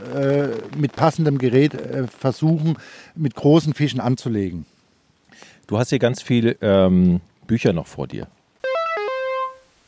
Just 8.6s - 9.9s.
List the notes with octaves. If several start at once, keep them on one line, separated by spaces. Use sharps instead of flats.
C5
E5
E5
G#4
C5